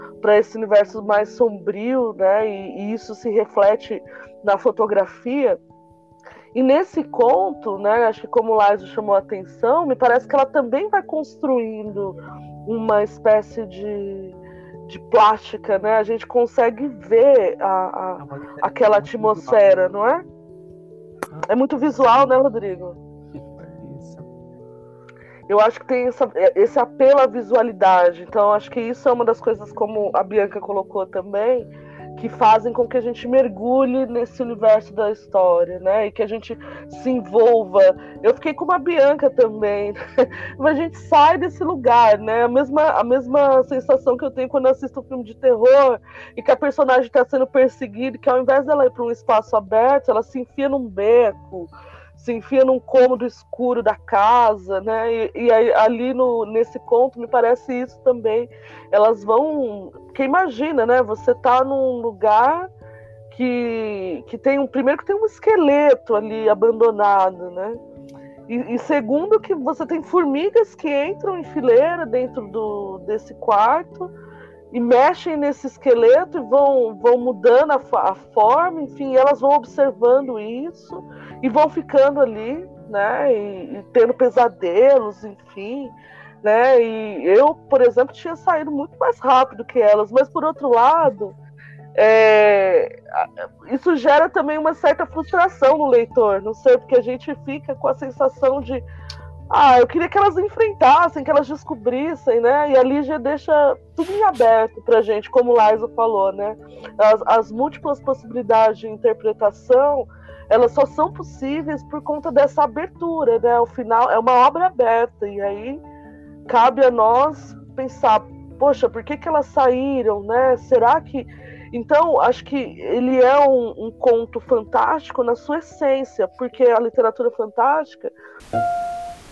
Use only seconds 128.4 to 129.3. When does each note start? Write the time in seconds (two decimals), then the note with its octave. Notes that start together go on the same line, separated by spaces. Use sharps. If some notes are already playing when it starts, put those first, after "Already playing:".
128.53 F5